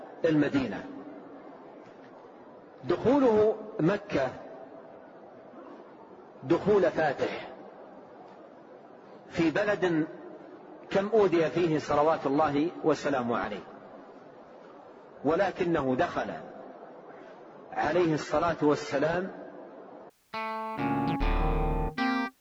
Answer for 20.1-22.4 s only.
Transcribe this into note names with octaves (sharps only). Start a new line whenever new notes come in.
A3
D2 A#2 C#4
E3
D1 F2 A2 D3
D#3
A#3 C4 G4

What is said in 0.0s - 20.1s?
المدينة. دخوله مكة دخول فاتح في بلد كم أوذي فيه صلوات الله وسلامه عليه. ولكنه دخل عليه الصلاة والسلام